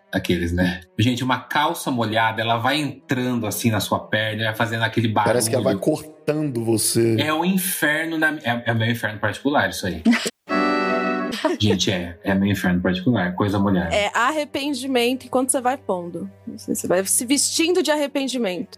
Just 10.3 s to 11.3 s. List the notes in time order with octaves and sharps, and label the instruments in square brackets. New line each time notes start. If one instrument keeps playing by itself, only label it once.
[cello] G3 B3 [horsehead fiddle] D4 [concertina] F#4 C#5 [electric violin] E5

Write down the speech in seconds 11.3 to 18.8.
Gente, é. É meu inferno particular, coisa molhada. é arrependimento enquanto você vai pondo. Não sei, Você vai se vestindo de arrependimento.